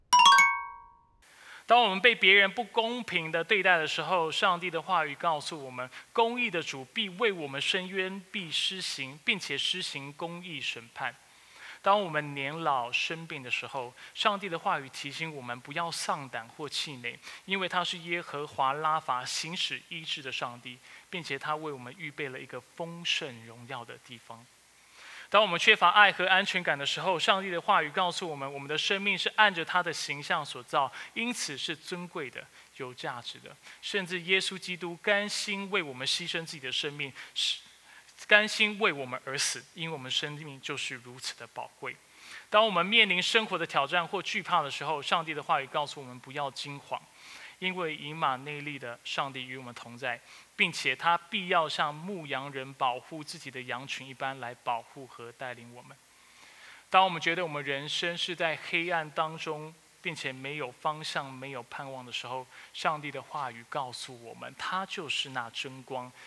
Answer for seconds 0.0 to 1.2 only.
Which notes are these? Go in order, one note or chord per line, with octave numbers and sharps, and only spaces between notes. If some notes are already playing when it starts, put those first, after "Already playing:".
B5
A#5
C#6
G6
C#7